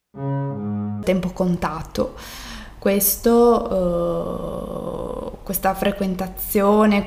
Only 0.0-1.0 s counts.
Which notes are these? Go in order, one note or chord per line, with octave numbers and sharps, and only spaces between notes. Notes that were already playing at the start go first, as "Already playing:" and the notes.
C#3
G#2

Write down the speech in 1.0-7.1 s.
tempo contato questo, uh, questa frequentazione,